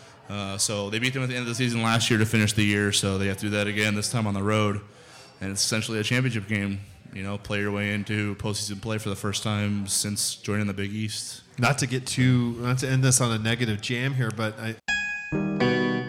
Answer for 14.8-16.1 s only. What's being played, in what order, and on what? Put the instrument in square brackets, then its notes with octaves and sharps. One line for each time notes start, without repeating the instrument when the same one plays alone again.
[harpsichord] G#5
[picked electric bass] D#3 G3
[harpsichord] B2